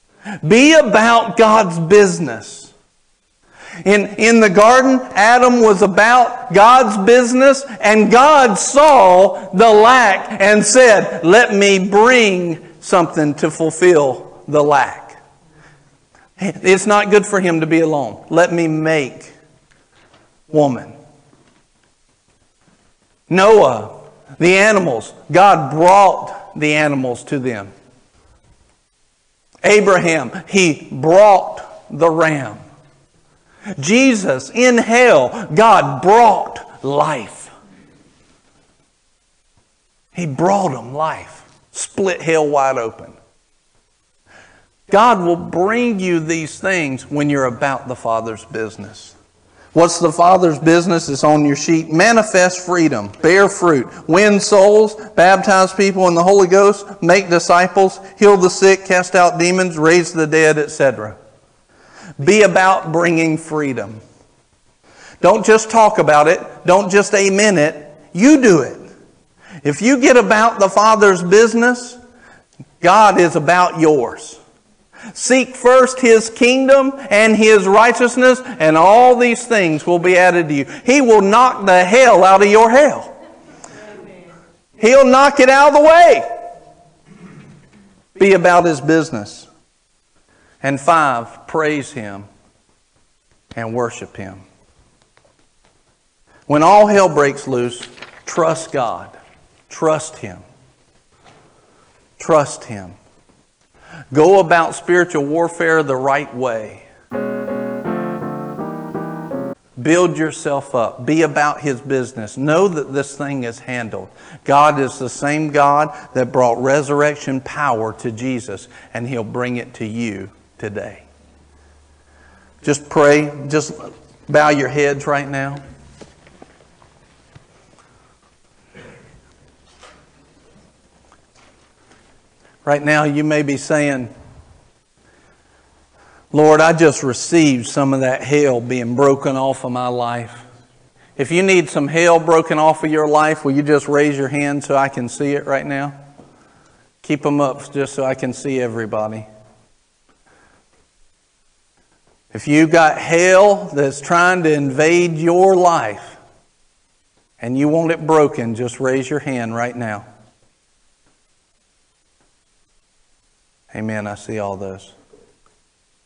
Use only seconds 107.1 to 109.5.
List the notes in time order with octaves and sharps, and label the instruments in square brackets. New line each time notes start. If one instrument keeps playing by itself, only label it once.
[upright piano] B2 G#3 C#4
B2 G#3 C#4
D3 F3 A3 C4
D3 F3 A3 C4
E3 G3 A#3 D#4 G4
E3 G3 A#3 D#4 G4
C3 F3 G#3 C#4